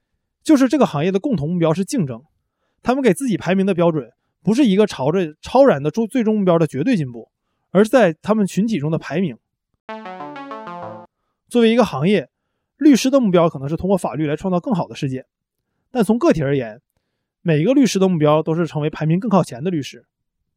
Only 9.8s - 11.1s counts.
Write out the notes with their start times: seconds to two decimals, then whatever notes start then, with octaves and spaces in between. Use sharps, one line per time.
9.89 A3
10.05 F#3
10.20 D3
10.36 C#4
10.51 A3
10.67 F3
10.82 A2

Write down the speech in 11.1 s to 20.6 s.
作为一个行业，律师的目标可能是通过法律来创造更好的世界，但从个体而言，每一个律师的目标都是成为排名更靠前的律师。